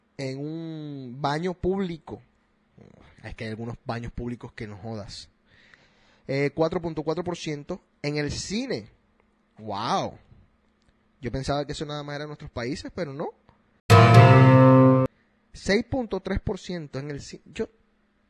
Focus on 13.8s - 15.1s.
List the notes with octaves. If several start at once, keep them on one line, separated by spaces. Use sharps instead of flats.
A#2 E3
C3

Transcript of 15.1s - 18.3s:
6.3% en el. Yo.